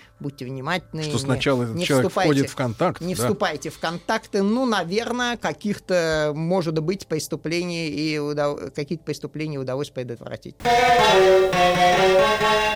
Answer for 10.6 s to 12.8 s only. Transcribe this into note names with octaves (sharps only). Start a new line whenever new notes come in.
A#3
B3
A#3
G#3
F#3
F3
F3
G#3
F#3
G#3
G#3